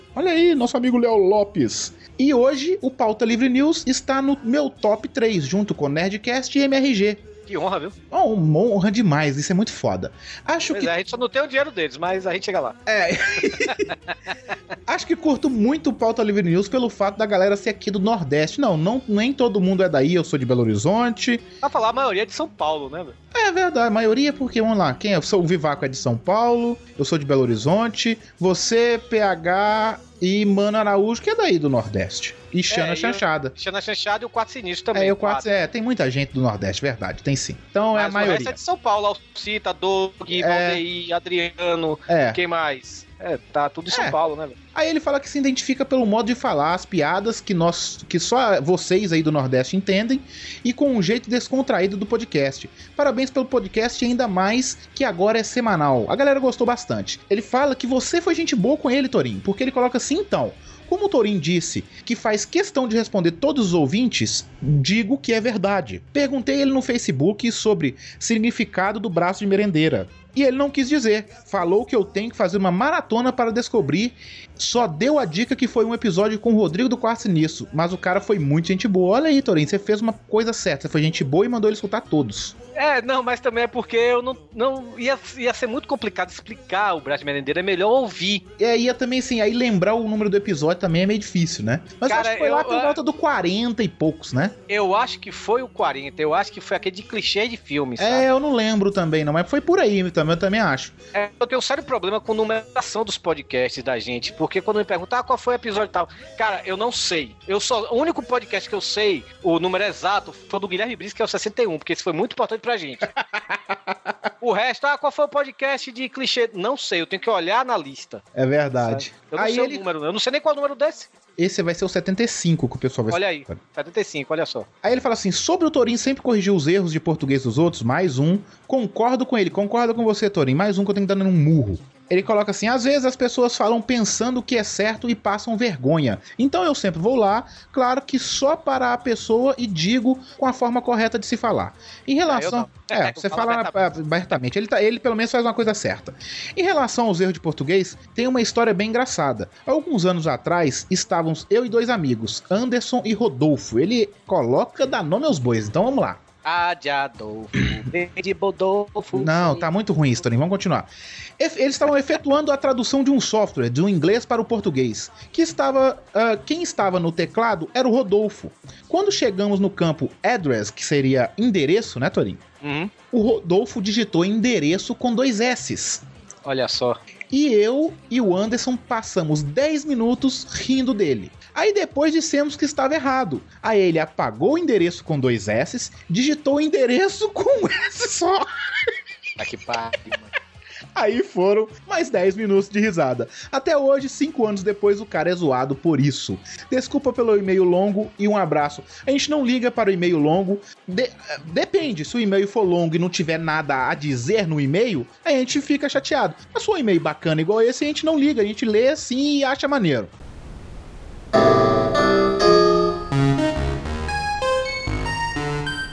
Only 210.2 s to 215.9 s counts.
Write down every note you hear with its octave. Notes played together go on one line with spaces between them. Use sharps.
B1 F#2 A2 C3
C2 D4
F3 G#4 D#5
C#3
D#4
C#2
D#2
G#5
C5
C#7
G#1
A#5
D3
G6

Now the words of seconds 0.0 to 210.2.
Olha aí, nosso amigo Léo Lopes. E hoje o Pauta Livre News está no meu top 3, junto com Nerdcast e MRG. Que honra, viu? Oh, uma honra demais, isso é muito foda. Acho Pois que é, a gente só não tem o dinheiro deles, mas a gente chega lá. é. Acho que curto muito o Pauta Livre News pelo fato da galera ser aqui do Nordeste. Não, não nem todo mundo é daí, eu sou de Belo Horizonte. Pra falar, a maioria é de São Paulo, né, velho? É verdade, a maioria porque, vamos lá, quem é? Eu sou o Vivaco é de São Paulo, eu sou de Belo Horizonte, você, PH e Mano Araújo, que é daí do Nordeste. E Xana e eu- Chanchada. Xana Chanchada e o Quatro Sinistro também. É, eu quatro, é, tem muita gente do Nordeste, verdade, tem sim. Então é a Mas o resto maioria. é de São Paulo, Alcita, Doug, Valdeir, Adriano, É. quem mais? É, tá tudo em São É. Paulo, né? Aí ele fala que se identifica pelo modo de falar, as piadas que nós, que só vocês aí do Nordeste entendem, e com um jeito descontraído do podcast. Parabéns pelo podcast, ainda mais que agora é semanal. A galera gostou bastante. Ele fala que você foi gente boa com ele, Torinho, porque ele coloca assim então. Como o Torin disse que faz questão de responder todos os ouvintes, digo que é verdade. Perguntei ele no Facebook sobre significado do braço de merendeira. E ele não quis dizer. Falou que eu tenho que fazer uma maratona para descobrir. Só deu a dica que foi um episódio com o Rodrigo do Quarto Sinistro. Mas o cara foi muito gente boa. Olha aí, Torin, você fez uma coisa certa. Você foi gente boa e mandou ele escutar todos. É, não, mas também é porque eu não. não ia, ia ser muito complicado explicar o Braço de Merendeiro, é melhor ouvir. E aí, também, assim, aí lembrar o número do episódio também é meio difícil, né? Mas Cara, acho que foi lá eu- por volta do 40 e poucos, né? Eu acho que foi o 40, eu acho que foi aquele de clichê de filme, sabe? É, eu não lembro também, não. Mas foi por aí também, eu também acho. É, eu tenho um sério problema com numeração dos podcasts da gente, porque quando me perguntam ah, qual foi o episódio e tal, cara, eu não sei. Eu só, o único podcast que eu sei, o número exato, foi o do Guilherme Brice, que é o 61, porque isso foi muito importante pra gente. o resto, ah, qual foi o podcast de clichê? Não sei, eu tenho que olhar na lista. É verdade. Eu não Aí sei ele. o número, eu não sei nem qual é o número desse. Esse vai ser o 75 que o pessoal vai Olha aí, escutar. 75, olha só. Aí ele fala assim: sobre o Torin sempre corrigir os erros de português dos outros, mais um. Concordo com ele, concordo com você, Torin. Mais um que eu tenho que dar num murro. Ele coloca assim: às vezes as pessoas falam pensando que é certo e passam vergonha. Então eu sempre vou lá, claro que só para a pessoa e digo com a forma correta de se falar. Em relação. não. É, Eu você fala abertamente. abertamente. Ele, tá, ele pelo menos faz uma coisa certa. Em relação aos erros de português, tem uma história bem engraçada. Alguns anos atrás, estávamos eu e dois amigos, Anderson e Rodolfo. Ele coloca dá nome aos bois, então vamos lá. Adiadolfo, de Bodolfo. Não, tá muito ruim isso, Toninho. Vamos continuar. Eles estavam efetuando a tradução de um software do inglês para o português. Que estava. ah, quem estava no teclado era o Rodolfo. Quando chegamos no campo address, que seria endereço, né, Torinho? Uhum, O Rodolfo digitou endereço com dois S's. olha só. E eu e o Anderson passamos 10 minutos rindo dele. Aí depois dissemos que estava errado. Aí ele apagou o endereço com dois S, digitou o endereço com um S só. Tá que pariu. Aí foram mais 10 minutos de risada. Até hoje, 5 anos depois, o cara é zoado por isso. Desculpa pelo e-mail longo e um abraço. A gente não liga para o e-mail longo. De- depende, se o e-mail for longo e não tiver nada a dizer no e-mail, a gente fica chateado. Mas se for um e-mail bacana igual esse, a gente não liga, a gente lê assim e acha maneiro.